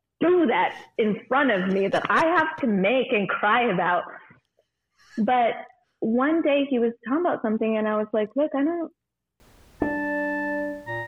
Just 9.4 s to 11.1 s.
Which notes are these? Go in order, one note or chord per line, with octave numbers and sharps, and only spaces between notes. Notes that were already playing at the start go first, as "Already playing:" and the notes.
G3 D4 A5
A#2 A#5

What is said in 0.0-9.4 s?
do that in front of me that I have to make and cry about. But one day he was talking about something and I was like, look, I don't,